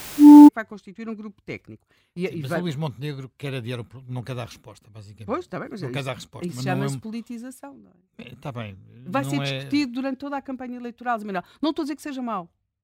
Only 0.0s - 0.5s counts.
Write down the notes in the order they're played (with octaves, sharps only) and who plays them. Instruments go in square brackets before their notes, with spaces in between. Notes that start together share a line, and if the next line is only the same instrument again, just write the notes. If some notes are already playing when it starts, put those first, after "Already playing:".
[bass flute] D4